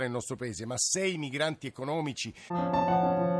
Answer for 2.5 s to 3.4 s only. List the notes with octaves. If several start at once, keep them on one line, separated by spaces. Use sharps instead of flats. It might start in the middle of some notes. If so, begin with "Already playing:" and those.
Already playing: F3 A5
C#4
C#4 A5
F3 F#5
C#4
F3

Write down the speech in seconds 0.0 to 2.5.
nel nostro paese, ma sei migranti economici